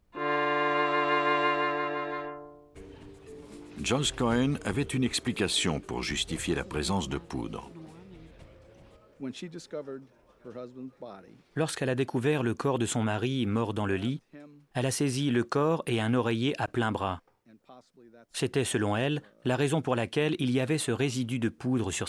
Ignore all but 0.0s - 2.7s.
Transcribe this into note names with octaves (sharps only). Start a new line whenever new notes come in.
D3 F4